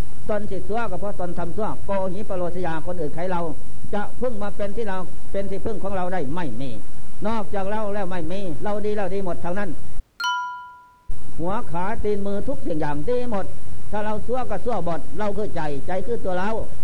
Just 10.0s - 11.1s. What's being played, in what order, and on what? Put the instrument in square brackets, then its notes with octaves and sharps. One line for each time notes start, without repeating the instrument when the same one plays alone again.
[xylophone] B5 F6